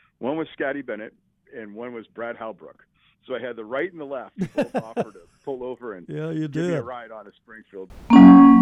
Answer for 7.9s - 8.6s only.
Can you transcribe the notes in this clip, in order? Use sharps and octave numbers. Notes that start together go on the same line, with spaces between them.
F#3 A#3 C#4